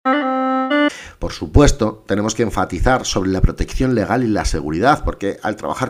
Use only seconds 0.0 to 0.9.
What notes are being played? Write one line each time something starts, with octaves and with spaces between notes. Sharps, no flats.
C4
D4
C4
D4